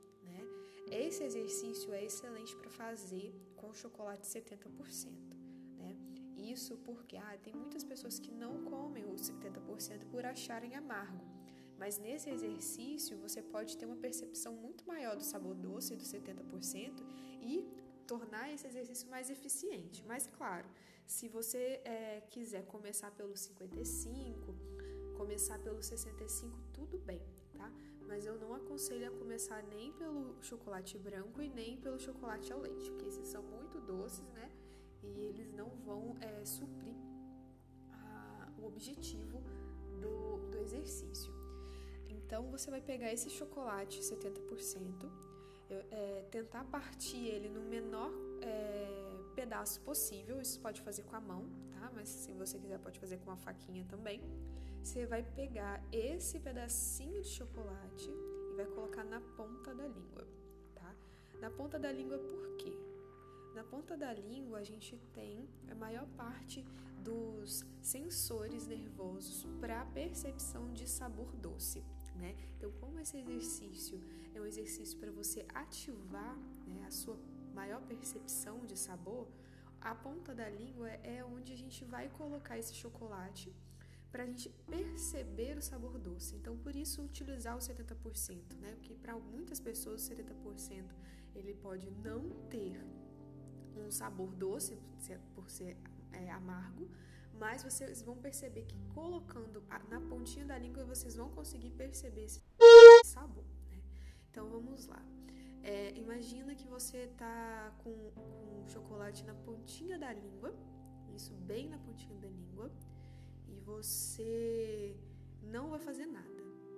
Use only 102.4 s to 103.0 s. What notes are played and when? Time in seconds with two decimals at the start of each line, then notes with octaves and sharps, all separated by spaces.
102.59 A#4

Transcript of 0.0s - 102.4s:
Né? Esse exercício é excelente para fazer com chocolate 70%. Né? Isso porque ah, tem muitas pessoas que não comem o 70% por acharem amargo. Mas nesse exercício você pode ter uma percepção muito maior do sabor doce dos 70% e tornar esse exercício mais eficiente. Mas claro, se você é, quiser começar pelo 55, começar pelo 65, tudo bem, tá? Mas eu não aconselho a começar nem pelo chocolate branco e nem pelo chocolate ao leite, porque esses são muito doces, né? E eles não vão é, suprir a, o objetivo do, do exercício. Então você vai pegar esse chocolate 70%, é, tentar partir ele no menor é, pedaço possível. Isso pode fazer com a mão, tá? Mas se você quiser, pode fazer com uma faquinha também. Você vai pegar esse pedacinho de chocolate e vai colocar na ponta da língua, tá? Na ponta da língua, por quê? Na ponta da língua, a gente tem a maior parte dos sensores nervosos para percepção de sabor doce né? Então, como esse exercício é um exercício para você ativar né, a sua maior percepção de sabor, a ponta da língua é onde a gente vai colocar esse chocolate para a gente perceber o sabor doce. Então, por isso utilizar o 70%, né? Porque para muitas pessoas o 70% ele pode não ter um sabor doce por ser é, amargo, mas vocês vão perceber que colocando na pontinha da língua vocês vão conseguir perceber esse